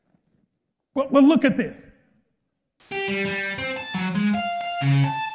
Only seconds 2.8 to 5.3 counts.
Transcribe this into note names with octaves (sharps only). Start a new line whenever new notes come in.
G4
G3
G3
C4
A5
F#3
G#3
F5
F5
C#3
A5